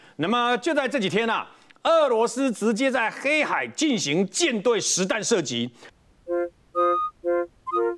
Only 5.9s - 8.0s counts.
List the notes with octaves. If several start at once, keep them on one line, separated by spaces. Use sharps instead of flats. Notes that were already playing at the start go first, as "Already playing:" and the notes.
F4 C5
F4 C5 D#6
F4 C5
C6
F4 A#4 D#6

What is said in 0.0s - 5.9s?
那么就在这几天呢，俄罗斯直接在黑海进行舰队实弹射击。